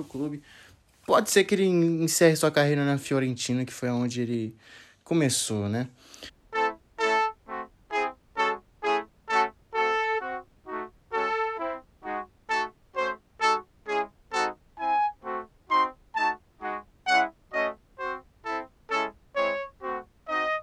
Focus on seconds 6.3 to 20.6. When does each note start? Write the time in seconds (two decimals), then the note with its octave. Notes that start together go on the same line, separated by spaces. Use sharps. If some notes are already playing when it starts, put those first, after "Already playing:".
6.54 A3 C4 E4 A4
6.99 A3 C#4 E4 A4
7.46 A3 C4 F#4
7.92 C4 E4 G#4
8.37 G#3 C#4 F#4 A4
8.83 A3 C#4 E4 G#4
9.29 A3 C#4 F#4 A4
9.75 A3 C4 F#4 A4
10.21 C4 F#4
10.67 A3 D#4 F#4
11.12 G#3 C#4 F#4 A4
11.58 C4 E4
12.03 G#3 D#4 F#4
12.49 A3 D#4 F#4 A4
12.95 A3 C#4 F#4 C5
13.41 G#3 D#4 F#4 A4
13.86 G#3 C#4 E4 G#4
14.32 G#3 C4 D#4 F#4 A4
14.79 C4 E4 G#5
15.24 A3 C4 F#4
15.70 C4 D#4 F#4 C6
16.16 A3 D#4 F#4 A5
16.62 G#3 D#4 F#4
17.07 G#3 C#4 E4 F#5
17.53 A3 C#4 F#4 D#5
17.99 C4 F#4 C5
18.45 C4 E4 A4
18.90 G#3 C#4 E4 A4
19.36 G#3 C4 E4 C#5
19.83 A3 C4 F#4
20.28 C4 D#4 F#4 D#5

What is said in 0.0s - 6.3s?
clube. Pode ser que ele encerre sua carreira na Fiorentina, que foi onde ele começou, né?